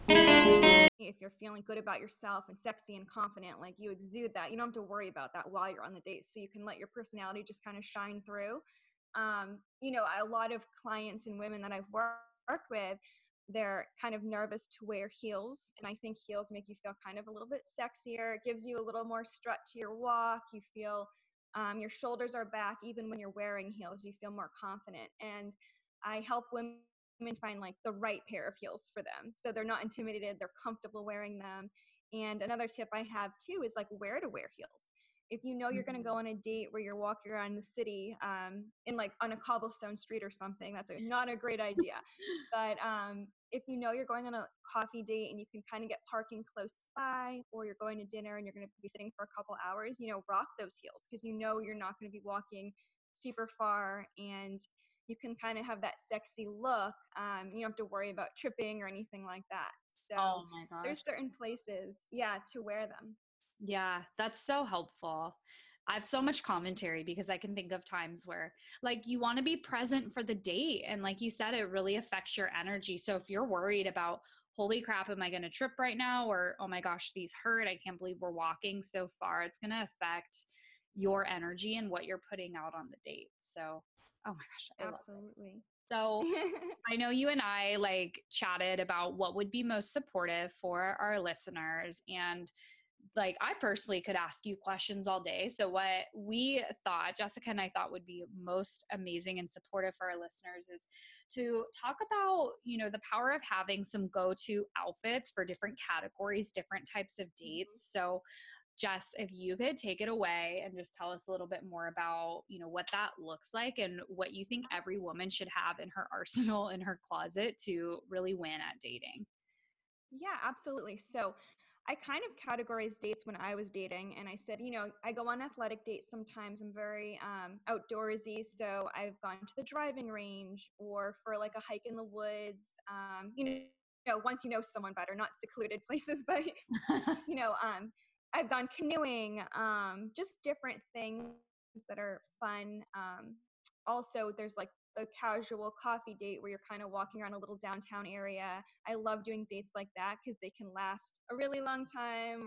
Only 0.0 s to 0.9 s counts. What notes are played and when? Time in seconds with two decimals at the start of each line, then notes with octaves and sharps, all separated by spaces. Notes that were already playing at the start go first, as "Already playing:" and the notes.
0.08 G#3 D#4
0.15 E4
0.27 D4 F4
0.45 G#3
0.63 F#3 D#4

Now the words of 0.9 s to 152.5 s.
If you're feeling good about yourself and sexy and confident, like you exude that, you don't have to worry about that while you're on the date. So you can let your personality just kind of shine through. Um, you know, a lot of clients and women that I've worked with, they're kind of nervous to wear heels and i think heels make you feel kind of a little bit sexier it gives you a little more strut to your walk you feel um, your shoulders are back even when you're wearing heels you feel more confident and i help women find like the right pair of heels for them. So they're not intimidated they're comfortable wearing them. And another tip i have too is like where to wear heels. If you know you're going to go mm-hmm. on a date where you're walking around the city um, in like on a cobblestone street or something that's a, not a great idea. But um, if you know you're going on a coffee date and you can kind of get parking close by or you're going to dinner and you're going to be sitting for a couple hours you know rock those heels because you know you're not going to be walking super far and you can kind of have that sexy look um, you don't have to worry about tripping or anything like that so oh there's certain places yeah to wear them yeah, that's so helpful. I have so much commentary because I can think of times where, like, you want to be present for the date. And, like you said, it really affects your energy. So, if you're worried about, holy crap, am I going to trip right now? Or, oh my gosh, these hurt. I can't believe we're walking so far. It's going to affect your energy and what you're putting out on the date. So, oh my gosh, I absolutely. So I know you and I like chatted about what would be most supportive for our listeners. And like I personally could ask you questions all day. So what we thought, Jessica and I thought would be most amazing and supportive for our listeners is to talk about, you know, the power of having some go-to outfits for different categories, different types of mm-hmm. dates. So Jess, if you could take it away and just tell us a little bit more about, you know, what that looks like and what you think every woman should have in her arsenal in her closet to really win at dating. Yeah, absolutely. So I kind of categorized dates when I was dating, and I said, you know, I go on athletic dates sometimes. I'm very um, outdoorsy, so I've gone to the driving range or for like a hike in the woods. Um, you know, you know, once you know someone better, not secluded places, but you know, um, I've gone canoeing, um, just different things that are fun. Um, also, there's like a casual coffee date where you're kind of walking around a little downtown area. I love doing dates like that because they can last a really long time.